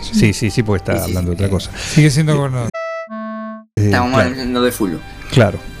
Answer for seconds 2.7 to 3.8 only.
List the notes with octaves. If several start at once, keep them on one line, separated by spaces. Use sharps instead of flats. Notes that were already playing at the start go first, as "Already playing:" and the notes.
E5
A3